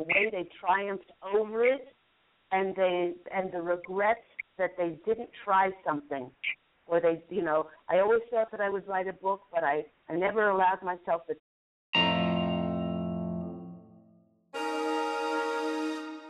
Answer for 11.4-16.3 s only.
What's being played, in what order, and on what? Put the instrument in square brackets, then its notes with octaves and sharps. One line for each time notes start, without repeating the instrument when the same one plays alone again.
[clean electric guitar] F2 A2 A#5
[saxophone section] C#4 A#4 [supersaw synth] D#4 A#5 D#6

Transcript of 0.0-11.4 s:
way they triumphed over it, and they and the regrets that they didn't try something or they you know i always thought that i would write a book but i i never allowed myself the